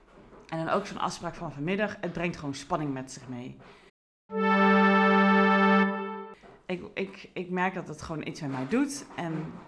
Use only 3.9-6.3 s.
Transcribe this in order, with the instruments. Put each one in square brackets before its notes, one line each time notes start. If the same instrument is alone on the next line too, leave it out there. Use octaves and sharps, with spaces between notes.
[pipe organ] G3 A4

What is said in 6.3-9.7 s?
ik, ik, ik merk dat het gewoon iets met mij doet. En